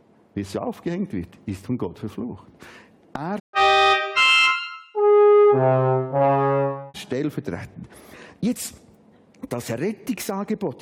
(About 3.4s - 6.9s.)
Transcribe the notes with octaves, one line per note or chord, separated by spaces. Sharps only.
G4 D#5
C6 E6 F6
G#4
C3
C#3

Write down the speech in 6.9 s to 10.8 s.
stellvertretend. Jetzt, das Rettungsangebot,